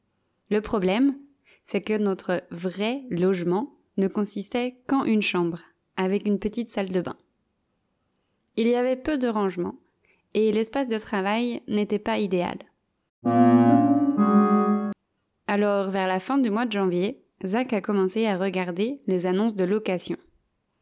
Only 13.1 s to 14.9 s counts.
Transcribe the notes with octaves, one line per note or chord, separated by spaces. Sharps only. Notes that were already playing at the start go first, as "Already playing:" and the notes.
A#2 A#3 B3
C#4 D4
G3 G#3 F#4 G#4